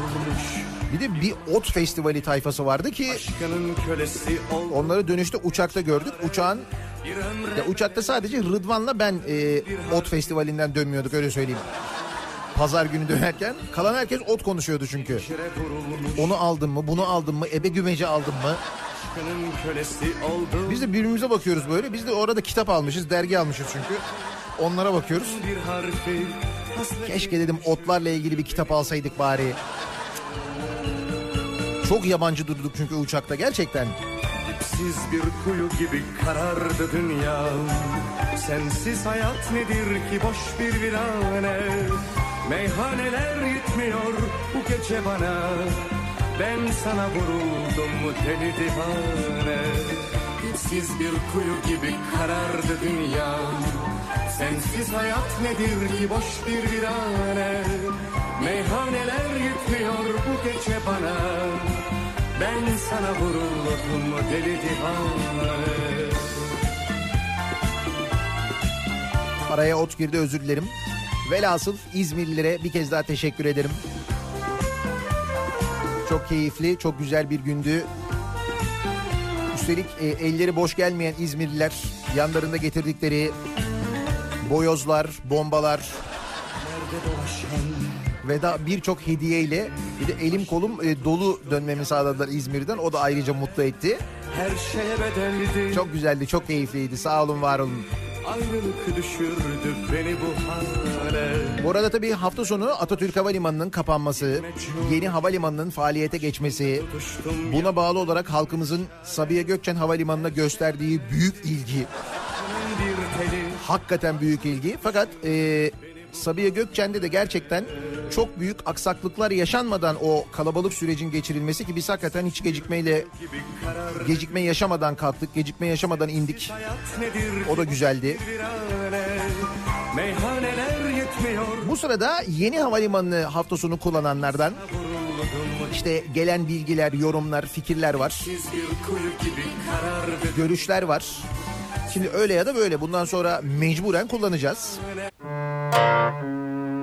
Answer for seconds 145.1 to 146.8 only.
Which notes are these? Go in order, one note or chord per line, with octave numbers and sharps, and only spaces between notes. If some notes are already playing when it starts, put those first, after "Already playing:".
D3
A#2 F3 A#3
C#3